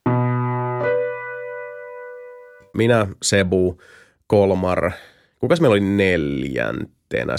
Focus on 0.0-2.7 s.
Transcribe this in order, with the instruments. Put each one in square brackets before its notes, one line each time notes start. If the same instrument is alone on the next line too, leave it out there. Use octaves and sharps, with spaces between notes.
[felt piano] B2
B4 D5